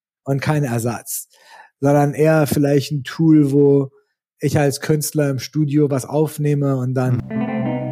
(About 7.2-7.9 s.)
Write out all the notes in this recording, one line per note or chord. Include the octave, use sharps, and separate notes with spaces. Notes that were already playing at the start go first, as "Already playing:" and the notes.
Already playing: C2
A3
C3
B3
A3 C4
C2
B3 D#4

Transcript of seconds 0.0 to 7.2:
und kein Ersatz, sondern eher vielleicht ein Tool, wo ich als Künstler im Studio was aufnehme und dann Mhm.